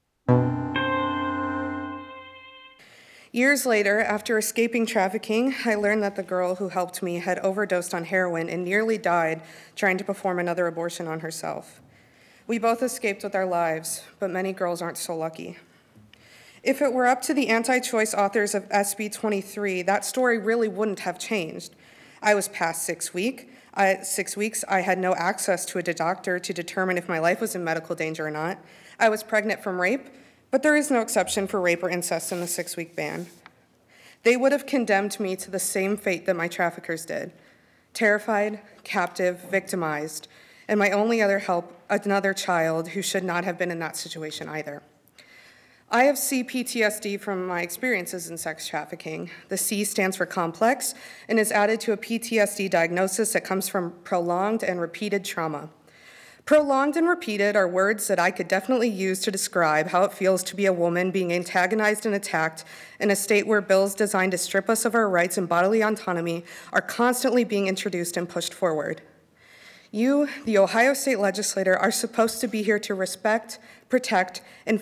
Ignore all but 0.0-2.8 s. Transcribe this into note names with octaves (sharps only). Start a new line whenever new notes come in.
F#2 B2 C4 D4
C5